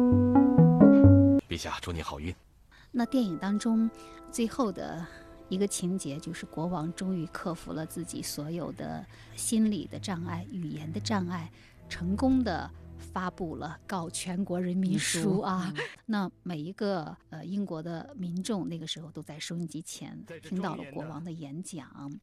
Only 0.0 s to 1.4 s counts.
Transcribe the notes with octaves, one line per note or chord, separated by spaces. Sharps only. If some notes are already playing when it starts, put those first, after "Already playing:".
Already playing: B3
G2
C#4
E3
G#3 C#4
G2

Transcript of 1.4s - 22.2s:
陛下，祝你好运。那电影当中最后的一个情节，就是国王终于克服了自己所有的心理的障碍、语言的障碍，成功的发布了告全国人民书啊！那每一个呃英国的民众那个时候都在收音机前听到了国王的演讲。